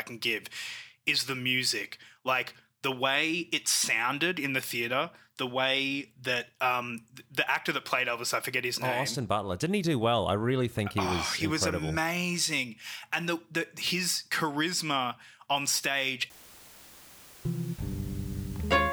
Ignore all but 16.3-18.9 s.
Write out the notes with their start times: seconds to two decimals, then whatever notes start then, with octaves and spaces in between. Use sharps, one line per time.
17.45 C3 E3 F3
17.78 F#1 B1 G2
18.59 D#2 G#3
18.71 F4 C#5 F5